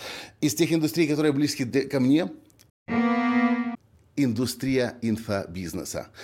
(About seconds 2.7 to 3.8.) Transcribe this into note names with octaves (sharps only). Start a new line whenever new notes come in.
A#3 B3